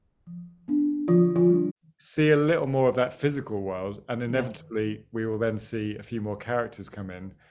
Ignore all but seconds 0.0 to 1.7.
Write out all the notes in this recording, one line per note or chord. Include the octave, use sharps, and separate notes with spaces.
F3
B3 D4
D3 F3 F4
F3 F4
G3 D4